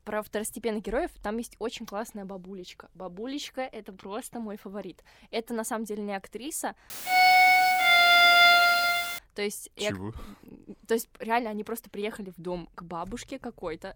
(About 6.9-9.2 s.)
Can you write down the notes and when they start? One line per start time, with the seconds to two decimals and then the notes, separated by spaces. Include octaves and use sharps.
7.08 F#5
7.82 F5